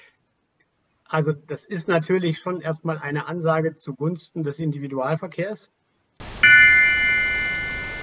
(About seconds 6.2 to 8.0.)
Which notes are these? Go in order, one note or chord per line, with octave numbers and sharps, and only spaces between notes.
F#6 A6 C7 D7 F#7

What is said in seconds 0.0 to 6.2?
Also das ist natürlich schon erstmal eine Ansage zugunsten des Individualverkehrs.